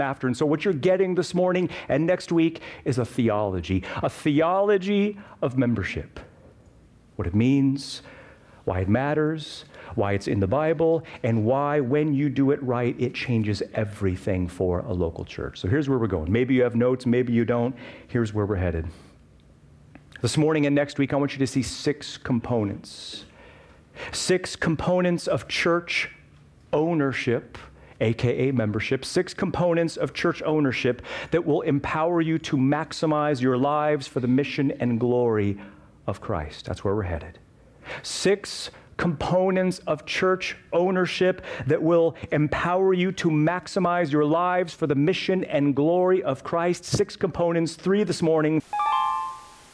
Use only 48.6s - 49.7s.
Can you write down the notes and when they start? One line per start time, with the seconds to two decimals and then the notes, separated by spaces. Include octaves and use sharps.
48.73 G#5
48.79 D6
48.86 A5
48.92 C6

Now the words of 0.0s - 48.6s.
after. And so, what you're getting this morning and next week is a theology, a theology of membership. What it means, why it matters, why it's in the Bible, and why, when you do it right, it changes everything for a local church. So, here's where we're going. Maybe you have notes, maybe you don't. Here's where we're headed. This morning and next week, I want you to see six components. Six components of church ownership, aka membership, six components of church ownership that will empower you to maximize your lives for the mission and glory of Christ. That's where we're headed. Six components of church ownership that will empower you to maximize your lives for the mission and glory of Christ. Six components, three this morning,